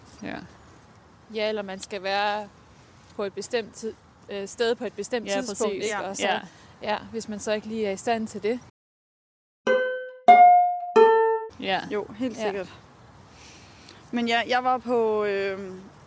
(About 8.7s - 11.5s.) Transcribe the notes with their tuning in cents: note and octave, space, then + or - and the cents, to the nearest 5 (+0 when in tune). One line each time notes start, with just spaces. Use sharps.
C5 -45
F5 +35
A4 +30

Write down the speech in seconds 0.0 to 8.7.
Ja, ja, eller man skal være på et bestemt tid, øh, sted på et bestemt Ja, tidspunkt. præcis. Ikke? Ja. Og så, Ja. ja, hvis man så ikke lige er i stand til det.